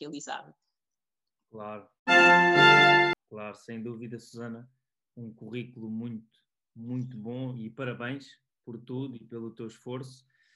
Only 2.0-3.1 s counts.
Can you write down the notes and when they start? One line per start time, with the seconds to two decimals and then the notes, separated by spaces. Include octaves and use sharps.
2.08 F3 C4 F4 F5 A5
2.55 D3 G3 F4 F5 A5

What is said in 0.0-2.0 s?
realizada. Claro,